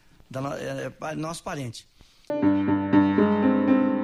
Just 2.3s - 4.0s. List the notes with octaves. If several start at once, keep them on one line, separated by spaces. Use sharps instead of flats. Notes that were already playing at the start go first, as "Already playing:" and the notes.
Already playing: D4
G2
G2
G2
G#3
C4
C4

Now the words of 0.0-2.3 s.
da, é, é, nosso parente.